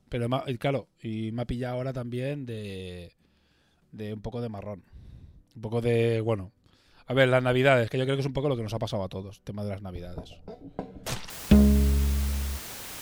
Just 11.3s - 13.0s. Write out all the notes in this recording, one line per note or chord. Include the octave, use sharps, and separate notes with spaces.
C#2 G#3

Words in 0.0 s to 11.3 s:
Pero claro, y me ha pillado ahora también de, de un poco de marrón. Un poco de, bueno. A ver, las navidades, que yo creo que es un poco lo que nos ha pasado a todos, tema de las navidades.